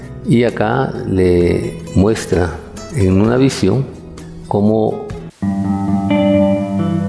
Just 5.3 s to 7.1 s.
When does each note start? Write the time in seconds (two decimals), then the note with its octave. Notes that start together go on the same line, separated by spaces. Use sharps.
5.42 G2
5.65 G2
5.88 G2
6.10 G2 D4
6.34 G2
6.56 G2
6.79 E3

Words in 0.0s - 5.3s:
Y acá le muestra en una visión cómo